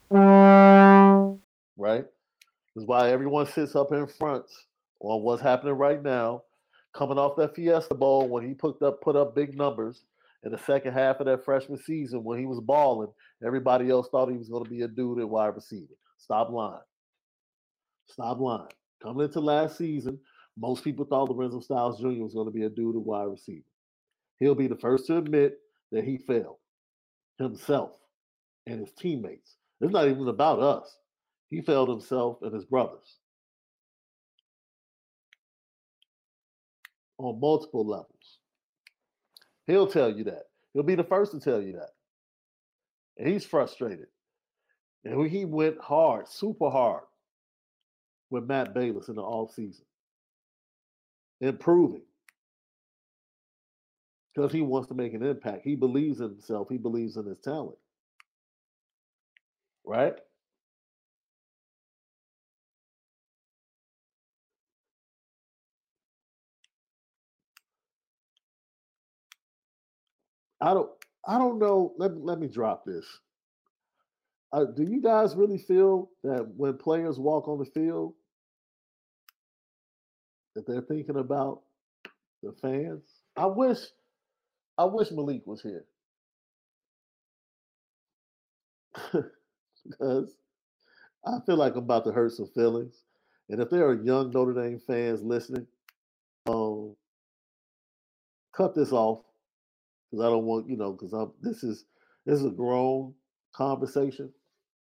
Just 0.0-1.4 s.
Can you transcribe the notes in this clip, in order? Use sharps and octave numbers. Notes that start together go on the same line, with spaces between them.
G3